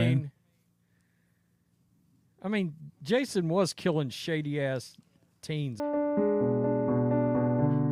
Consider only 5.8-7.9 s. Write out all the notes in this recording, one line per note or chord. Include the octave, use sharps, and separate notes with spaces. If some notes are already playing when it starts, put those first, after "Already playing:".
Already playing: D4
D4
G#3
B2
D4
B2
D4
B2
D3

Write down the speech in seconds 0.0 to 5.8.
mean, man. I mean, Jason was killing shady ass teens